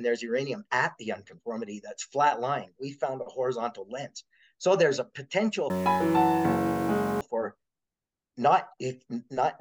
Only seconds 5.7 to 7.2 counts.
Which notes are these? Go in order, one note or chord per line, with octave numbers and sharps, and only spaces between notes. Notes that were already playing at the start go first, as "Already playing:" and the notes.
Already playing: F#2
G#5 B5
E3
F#5 A5
F#1
G#3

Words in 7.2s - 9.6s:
for not if not